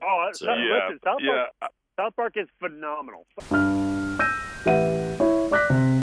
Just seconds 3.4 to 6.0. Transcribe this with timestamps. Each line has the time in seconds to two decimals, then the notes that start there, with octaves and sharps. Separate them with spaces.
3.51 G2 F6
4.19 E6 G6 A#6 D#7
4.66 A1 G4 B4 E5 F#5 D#7
5.20 E4 C#5
5.51 D5 D6 F#6 A#6 B6
5.70 C3